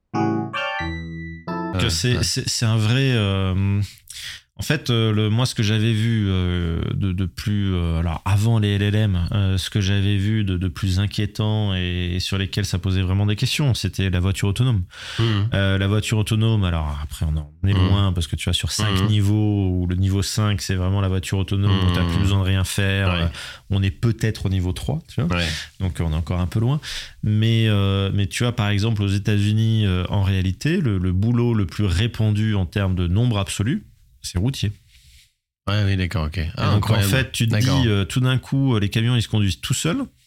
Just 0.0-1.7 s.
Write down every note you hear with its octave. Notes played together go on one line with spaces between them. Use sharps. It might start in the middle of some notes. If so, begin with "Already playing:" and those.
A2 C#3 E3 G3 F#4 G#4
C#5 D5 G5 A5 F6 G6
E2 B6
F2 E4 A5